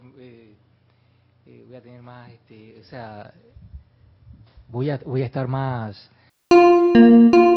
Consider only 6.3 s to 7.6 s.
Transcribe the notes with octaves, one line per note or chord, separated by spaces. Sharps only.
F4
A#3
F4